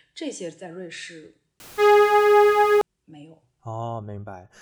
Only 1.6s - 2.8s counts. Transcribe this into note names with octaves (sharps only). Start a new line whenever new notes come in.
G#4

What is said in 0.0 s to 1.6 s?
这些在瑞士